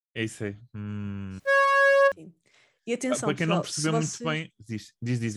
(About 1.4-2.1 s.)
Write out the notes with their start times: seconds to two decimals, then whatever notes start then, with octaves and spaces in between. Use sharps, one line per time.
1.47 C#5